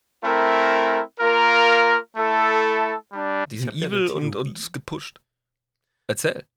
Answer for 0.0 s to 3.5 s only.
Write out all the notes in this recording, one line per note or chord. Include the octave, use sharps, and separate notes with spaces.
A3 C4 E4 A#4
A#3 F4 A#4
A3 E4 A4
G3 D4